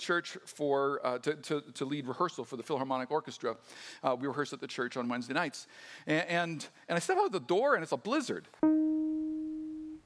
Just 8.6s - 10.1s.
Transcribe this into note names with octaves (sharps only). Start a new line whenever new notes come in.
D#4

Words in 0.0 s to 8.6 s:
church for, uh, to, to, to, lead rehearsal for the Philharmonic Orchestra. Uh, we rehearse at the church on Wednesday nights. And, and, and I step out the door and it's a blizzard.